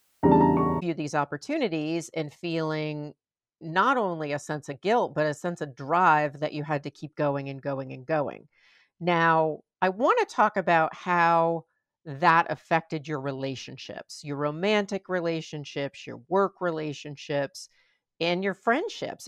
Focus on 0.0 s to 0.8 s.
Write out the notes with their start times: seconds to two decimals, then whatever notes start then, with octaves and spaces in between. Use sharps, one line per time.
0.23 E2 C#3 E3 G3 D4 A#5
0.31 A5
0.41 A#5
0.57 C#6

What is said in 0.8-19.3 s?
you these opportunities and feeling not only a sense of guilt, but a sense of drive that you had to keep going and going and going. Now, I want to talk about how that affected your relationships, your romantic relationships, your work relationships, and your friendships.